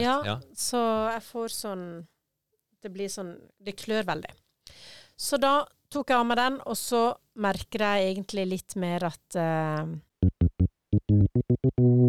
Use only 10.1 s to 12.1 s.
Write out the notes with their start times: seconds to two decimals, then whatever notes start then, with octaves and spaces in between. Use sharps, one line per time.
10.23 F#2
10.41 F2
10.60 F#2
10.93 G#2
11.09 G#2
11.21 G2
11.35 B2
11.50 B2
11.64 C3
11.78 B2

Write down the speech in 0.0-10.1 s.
Ja, Ja. så jeg får sånn Det blir sånn Det klør veldig. Så da tok jeg av meg den, og så merker jeg egentlig litt mer at, eh,